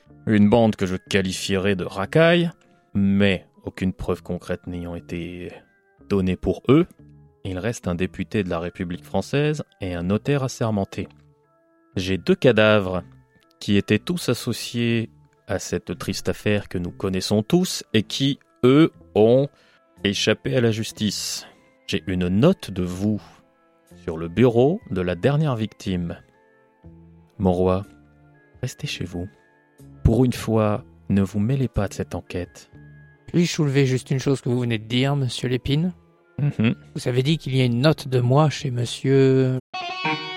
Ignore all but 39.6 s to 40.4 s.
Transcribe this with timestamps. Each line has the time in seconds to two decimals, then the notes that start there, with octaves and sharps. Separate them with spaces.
39.74 F#4
39.82 F4
39.90 F#4
40.05 D#3